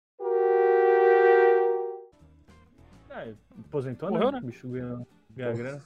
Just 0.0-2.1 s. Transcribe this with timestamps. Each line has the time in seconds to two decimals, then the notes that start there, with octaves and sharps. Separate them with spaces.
0.21 F#4 G4 A#4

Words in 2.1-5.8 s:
Ah, aposentou, Morreu, né? né? O bicho ganhou, ganhou grana.